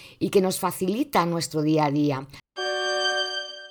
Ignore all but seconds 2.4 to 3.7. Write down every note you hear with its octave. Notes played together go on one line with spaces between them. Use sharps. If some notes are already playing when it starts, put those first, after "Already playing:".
F#4 D5 G6